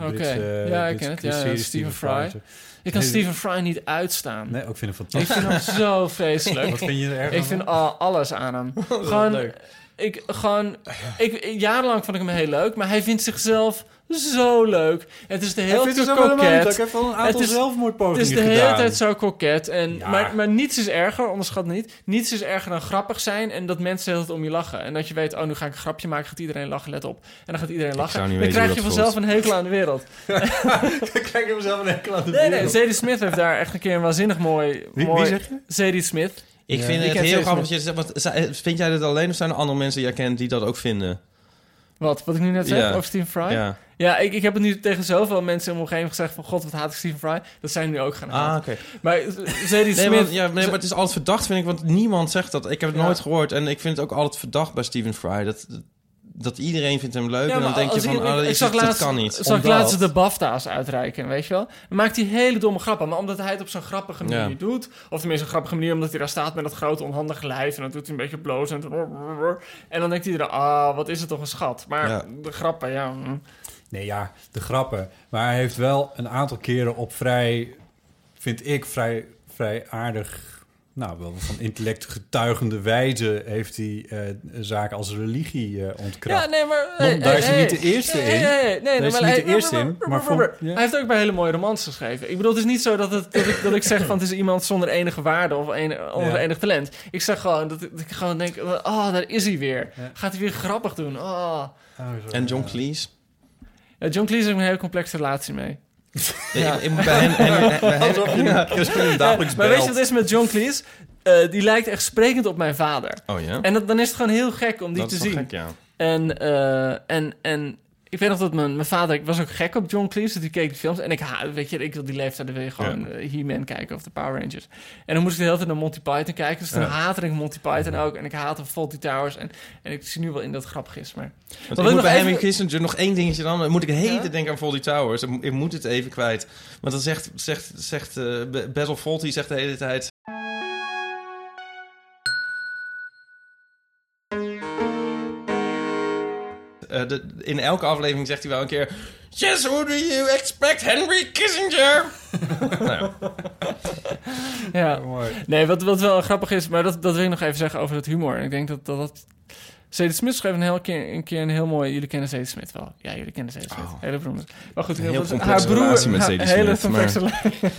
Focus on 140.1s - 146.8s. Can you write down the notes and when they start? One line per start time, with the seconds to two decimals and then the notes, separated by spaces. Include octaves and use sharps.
140.28 A3 G#5
140.61 F#4
141.58 F#5
142.26 F#6
144.31 G#3
144.61 D#3
144.78 A#3 A4
145.48 D#3 G#3 B3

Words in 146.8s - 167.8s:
eh, de, in elke aflevering zegt hij wel een keer... Yes, who do you expect, Henry Kissinger? nou, ja. Mooi. nee, wat, wat wel grappig is... Maar dat, dat wil ik nog even zeggen over het humor. En ik denk dat dat... dat Smith schreef een, heel keer, een keer een heel mooi... Jullie kennen Zadie Smith wel. Ja, jullie kennen Zadie Smith. Oh. Hele beroemde. Maar goed, heel veel- complexe relatie met haar- hele Smith, complexe